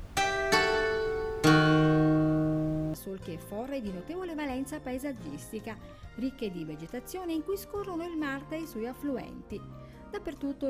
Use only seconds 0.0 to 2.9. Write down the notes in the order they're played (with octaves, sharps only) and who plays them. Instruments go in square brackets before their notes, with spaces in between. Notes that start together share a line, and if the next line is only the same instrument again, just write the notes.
[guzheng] G4 E5 G5
F#4 A4
D#3 F#4